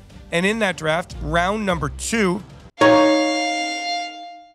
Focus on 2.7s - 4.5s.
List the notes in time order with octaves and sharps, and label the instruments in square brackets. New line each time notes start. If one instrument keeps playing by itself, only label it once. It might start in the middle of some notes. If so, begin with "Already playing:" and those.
[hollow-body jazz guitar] D#4 C#5 [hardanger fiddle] F5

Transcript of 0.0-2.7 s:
And in that draft, round number two,